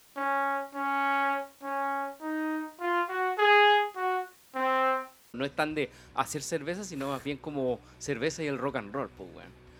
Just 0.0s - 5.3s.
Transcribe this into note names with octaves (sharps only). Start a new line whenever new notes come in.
C#4
C#4
C#4
D#4
F4
F#4
G#4
F#4
C4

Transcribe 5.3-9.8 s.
no es tan de hacer cerveza, sino más bien como cerveza y el rock and roll, pues, weón.